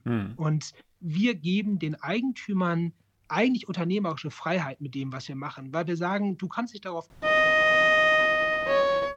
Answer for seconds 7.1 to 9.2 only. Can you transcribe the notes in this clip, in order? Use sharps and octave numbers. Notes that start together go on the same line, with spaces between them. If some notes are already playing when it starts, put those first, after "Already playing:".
D#5
C#5